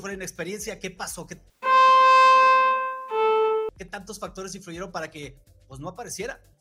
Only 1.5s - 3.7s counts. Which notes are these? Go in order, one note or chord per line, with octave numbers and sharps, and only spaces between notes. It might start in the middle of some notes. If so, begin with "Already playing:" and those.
C5
A4